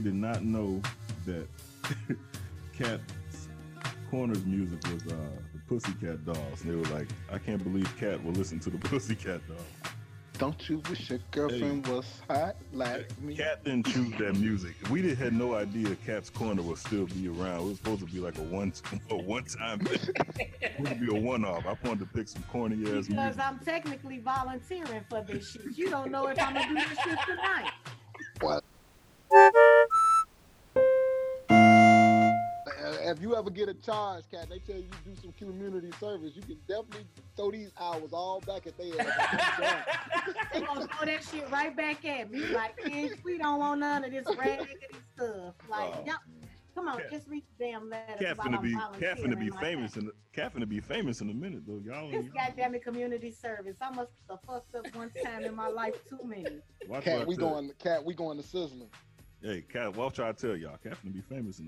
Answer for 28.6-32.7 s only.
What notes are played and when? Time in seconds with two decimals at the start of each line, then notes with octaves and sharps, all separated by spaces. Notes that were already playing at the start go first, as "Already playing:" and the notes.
29.32 G4 C#5 A5
29.53 A#4 D5
29.90 E6
30.76 C5
31.50 A2 F5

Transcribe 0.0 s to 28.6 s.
did not know that Cat's Corners music was uh, the Pussycat Dolls. And they were like, I can't believe Cat will listen to the Pussycat Dolls. Don't you wish your girlfriend was hot like me? Cat didn't choose that music. We did, had no idea Cat's Corner would still be around. It was supposed to be like a one a one time thing. It would be a one off. I wanted to pick some corny ass music. Because music. I'm technically volunteering for this shit. You don't know if I'm gonna do this shit tonight. Well,